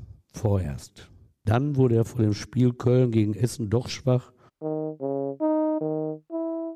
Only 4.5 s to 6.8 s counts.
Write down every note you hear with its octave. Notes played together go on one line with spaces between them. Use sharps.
D#3
C#3
D#4
D#3
E4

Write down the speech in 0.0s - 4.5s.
vorerst. Dann wurde er vor dem Spiel Köln gegen Essen doch schwach